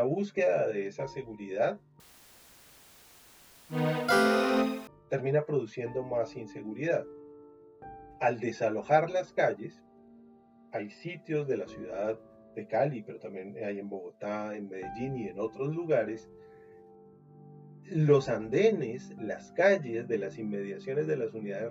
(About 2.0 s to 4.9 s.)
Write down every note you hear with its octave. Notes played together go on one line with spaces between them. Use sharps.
D#3 B3 D#4
A3 C4 G4 B4 F5 D#6